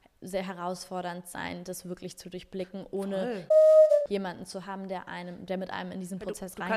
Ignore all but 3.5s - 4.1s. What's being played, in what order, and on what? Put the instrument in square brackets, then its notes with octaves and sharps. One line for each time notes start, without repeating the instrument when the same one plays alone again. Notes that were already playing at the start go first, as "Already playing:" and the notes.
Already playing: [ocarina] D#5
D5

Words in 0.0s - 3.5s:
sehr herausfordernd sein, das wirklich zu durchblicken, ohne Voll.